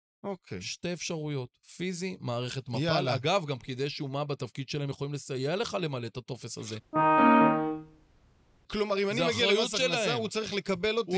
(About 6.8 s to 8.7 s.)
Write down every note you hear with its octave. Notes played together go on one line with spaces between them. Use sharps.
D#3 D#4
A#3 C#4
D#3